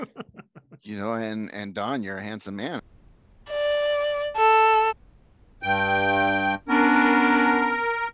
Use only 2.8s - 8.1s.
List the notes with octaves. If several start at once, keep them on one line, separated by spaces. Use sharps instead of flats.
D5
A4
G2 G5
B3 C#4 D4 A#4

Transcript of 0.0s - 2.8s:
you know, and and Don, you're a handsome man.